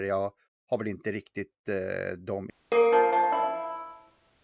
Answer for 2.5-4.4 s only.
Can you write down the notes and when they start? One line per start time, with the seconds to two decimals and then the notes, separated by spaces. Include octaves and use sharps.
2.72 A#3 A#4
2.92 F3
3.13 F3
3.32 E4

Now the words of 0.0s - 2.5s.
Jag har väl inte riktigt eh, dem